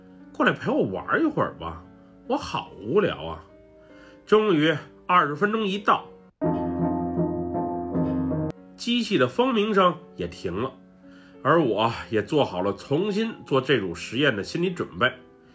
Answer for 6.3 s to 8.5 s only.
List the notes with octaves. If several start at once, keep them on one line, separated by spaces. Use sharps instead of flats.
F2 F3 D#4
F2 F3 D#4
F2 F3 D#4
F2 F3 D#4
F2 D#3 C4
D#3 C4